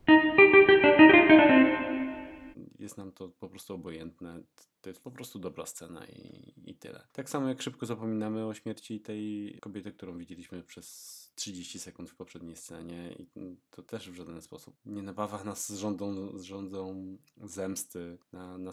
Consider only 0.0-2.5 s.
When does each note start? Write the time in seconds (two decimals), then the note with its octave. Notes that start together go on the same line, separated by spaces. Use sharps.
0.08 D#4
0.38 G4
0.53 G4
0.69 G4
0.84 D4
0.99 D#4
1.09 G4
1.14 F4
1.29 D#4
1.39 D4
1.49 C4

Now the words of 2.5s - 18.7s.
Jest nam to po prostu obojętne. To jest po prostu dobra scena i, i tyle. Tak samo jak szybko zapominamy o śmierci tej kobiety, którą widzieliśmy przez 30 sekund w poprzedniej scenie i to też w żaden sposób nie napawa nas z rządą, z rządzą zemsty na, na